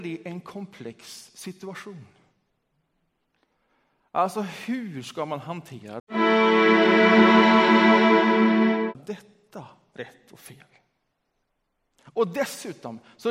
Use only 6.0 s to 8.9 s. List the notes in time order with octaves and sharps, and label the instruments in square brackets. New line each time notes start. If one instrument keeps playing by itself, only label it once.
[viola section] F#3 A3 E4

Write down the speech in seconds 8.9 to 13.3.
detta rätt och fel? Och dessutom så